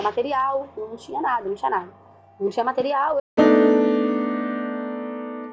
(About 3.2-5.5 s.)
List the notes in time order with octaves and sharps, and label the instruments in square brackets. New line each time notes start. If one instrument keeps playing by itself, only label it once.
[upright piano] A3 B3 D4 D#4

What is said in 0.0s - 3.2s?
material, eu não tinha nada, não tinha nada. Não tinha material,